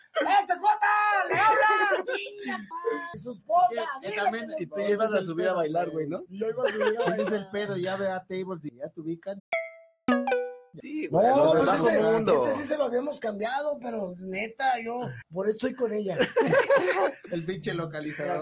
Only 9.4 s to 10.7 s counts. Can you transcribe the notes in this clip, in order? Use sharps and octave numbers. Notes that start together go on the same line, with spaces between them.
E5 C7 C#7
B3 C#5
B4 G5